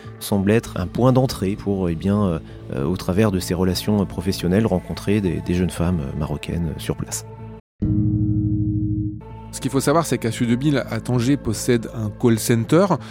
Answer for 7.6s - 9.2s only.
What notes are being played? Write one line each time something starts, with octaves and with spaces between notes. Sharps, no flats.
A#1 D#2 G#2